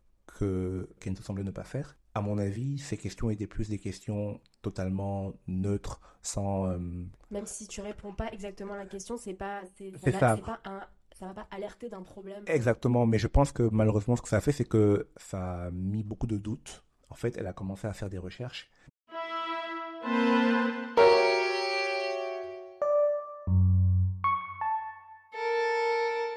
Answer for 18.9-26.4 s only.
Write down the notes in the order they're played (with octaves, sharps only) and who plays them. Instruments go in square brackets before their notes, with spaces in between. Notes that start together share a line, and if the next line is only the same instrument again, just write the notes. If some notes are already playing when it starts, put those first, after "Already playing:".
[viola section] E4 E5
A#3 C4 B4 C5 A5
[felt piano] F#4 C#5 E5 [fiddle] G4 [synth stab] A#4
[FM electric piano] D5
F#2
C#6
A5
[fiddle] A4 A#4